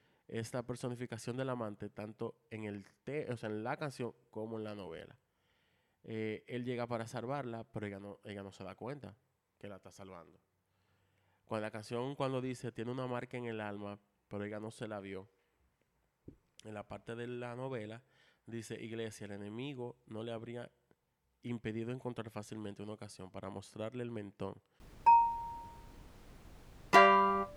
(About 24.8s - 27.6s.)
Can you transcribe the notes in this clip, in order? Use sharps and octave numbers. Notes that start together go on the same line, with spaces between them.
A#5
G3 G4 D5 F5 D6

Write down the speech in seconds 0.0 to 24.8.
Es la personificación del amante tanto en, el o sea, en la canción como en la novela. Eh, él llega para salvarla, pero ella no, ella no se da cuenta que la está salvando. Cuando la canción, cuando dice, tiene una marca en el alma, pero ella no se la vio. En la parte de la novela, dice, iglesia, el enemigo no le habría impedido encontrar fácilmente una ocasión para mostrarle el mentón,